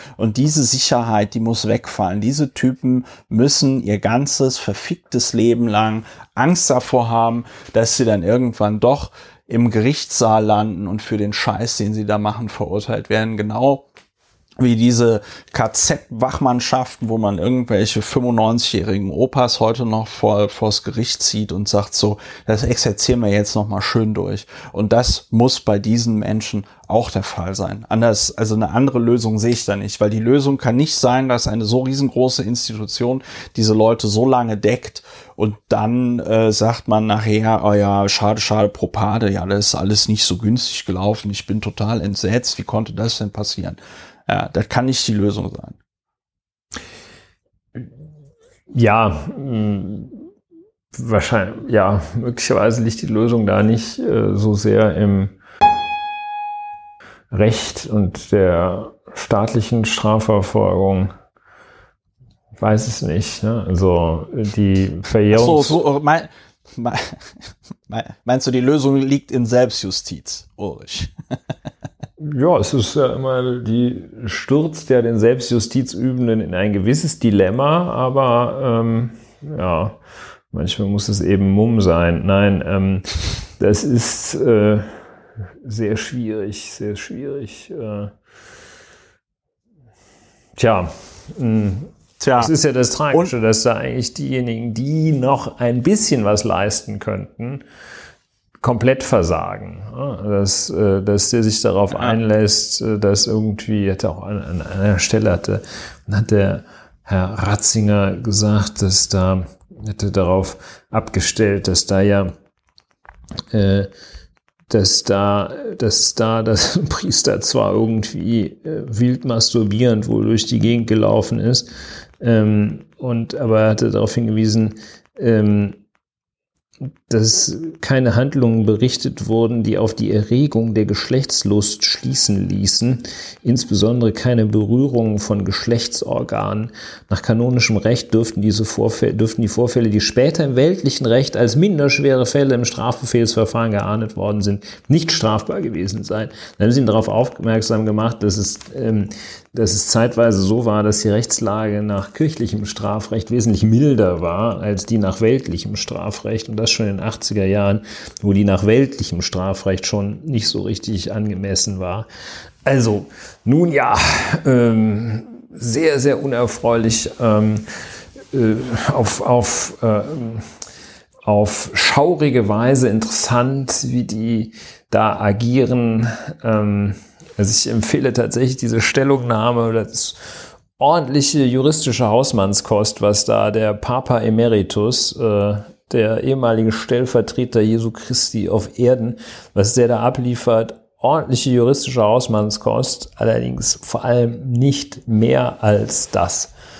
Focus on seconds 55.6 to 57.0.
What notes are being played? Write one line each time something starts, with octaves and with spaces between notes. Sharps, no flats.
G#5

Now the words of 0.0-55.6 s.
Und diese Sicherheit, die muss wegfallen. Diese Typen müssen ihr ganzes verficktes Leben lang Angst davor haben, dass sie dann irgendwann doch im Gerichtssaal landen und für den Scheiß, den sie da machen, verurteilt werden. Genau wie diese KZ-Wachmannschaften, wo man irgendwelche 95-jährigen Opas heute noch vor, vors Gericht zieht und sagt so, das exerzieren wir jetzt noch mal schön durch. Und das muss bei diesen Menschen auch der Fall sein. Anders, also eine andere Lösung sehe ich da nicht, weil die Lösung kann nicht sein, dass eine so riesengroße Institution diese Leute so lange deckt und dann äh, sagt man nachher, oh ja, schade, schade, Propade, ja, das ist alles nicht so günstig gelaufen, ich bin total entsetzt, wie konnte das denn passieren? Ja, das kann nicht die Lösung sein. Ja, mm, wahrscheinlich, ja, möglicherweise liegt die Lösung da nicht äh, so sehr im